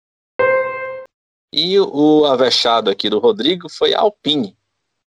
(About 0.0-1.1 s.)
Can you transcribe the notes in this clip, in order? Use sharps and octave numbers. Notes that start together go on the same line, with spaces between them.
C5